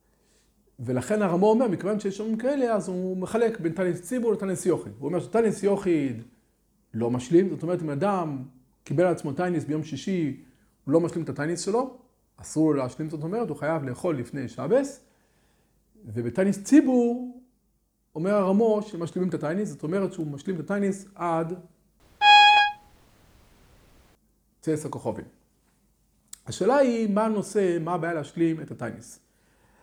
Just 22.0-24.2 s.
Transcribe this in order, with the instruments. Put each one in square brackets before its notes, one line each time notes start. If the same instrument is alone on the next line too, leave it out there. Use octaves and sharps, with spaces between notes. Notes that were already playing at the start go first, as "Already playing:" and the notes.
[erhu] G#5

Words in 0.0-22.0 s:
ולכן הרמו אומר, מכיוון שיש שומרים כאלה, אז הוא מחלק בין תניס ציבור לתניס יוחיד. הוא אומר שתניס יוחיד לא משלים, זאת אומרת, אם אדם קיבל על עצמו תניס ביום שישי, הוא לא משלים את התניס שלו, אסור לו להשלים, זאת אומרת, הוא חייב לאכול לפני שבס, ובתניס ציבור, אומר הרמו שמשלימים את התניס, זאת אומרת שהוא משלים את התניס עד